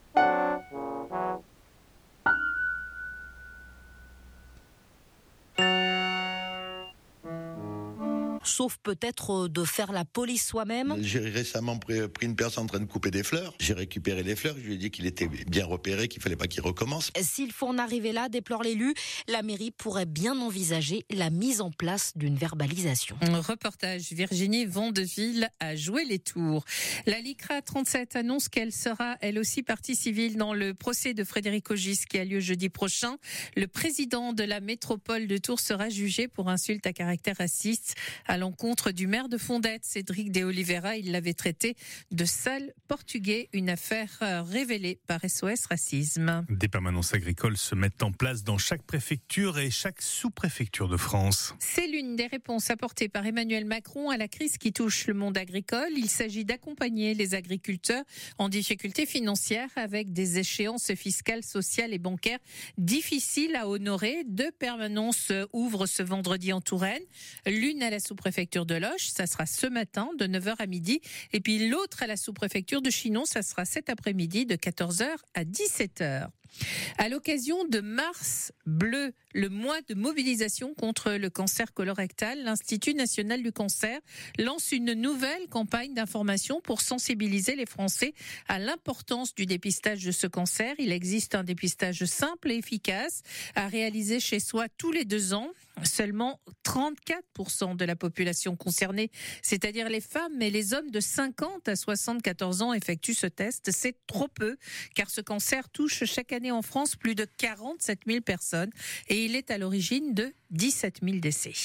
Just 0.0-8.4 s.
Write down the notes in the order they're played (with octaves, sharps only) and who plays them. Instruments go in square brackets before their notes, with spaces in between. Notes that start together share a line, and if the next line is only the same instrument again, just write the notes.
[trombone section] F#3 C4 D4 [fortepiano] F#5
[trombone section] A#2 C#3
E2 E3 F#3
[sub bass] B1 [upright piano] F6 F#6
[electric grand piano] F#3 A6 [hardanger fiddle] F#5 [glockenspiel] F7
[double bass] E3
G#2
A3 D4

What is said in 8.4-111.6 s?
Sauf peut-être euh, de faire la police soi-même. J'ai récemment pris, une personne en train de couper des fleurs. J'ai récupéré les fleurs. Je lui ai dit qu'il était bien repéré, qu'il fallait pas qu'il recommence. S'il faut en arriver là, déplore l'élu, la mairie pourrait bien envisager la mise en place d'une verbalisation. reportage Virginie Vandeville a joué les tours. La LICRA 37 annonce qu'elle sera elle aussi partie civile dans le procès de Frédéric Ogis qui a lieu jeudi prochain. Le président de la métropole de Tours sera jugé pour insulte à caractère raciste à l'encontre du maire de Fondette, Cédric De Oliveira. Il l'avait traité de sale portugais, une affaire euh, révélée par SOS Racisme. Des permanences agricoles se mettent en place dans chaque préfecture et chaque sous-préfecture de France. C'est l'une des réponses apportées par Emmanuel Macron à la crise qui touche le monde agricole. Il s'agit d'accompagner les agriculteurs en difficulté financière avec des échéances fiscales, sociales et bancaires difficiles à honorer. Deux permanences ouvrent ce vendredi en Touraine. L'une à la sous-préfecture de Loche, ça sera ce matin de 9h à midi. Et puis l'autre à la sous-préfecture de Chinon, ça sera cet après-midi de 14h à 17h. À l'occasion de Mars Bleu, le mois de mobilisation contre le cancer colorectal, l'Institut national du cancer lance une nouvelle campagne d'information pour sensibiliser les Français à l'importance du dépistage de ce cancer. Il existe un dépistage simple et efficace à réaliser chez soi tous les deux ans. Seulement 34% de la population concernée, c'est-à-dire les femmes et les hommes de 50 à 74 ans effectuent ce test. C'est trop peu car ce cancer touche chaque année en France plus de 47 000 personnes et il est à l'origine de 17 000 décès.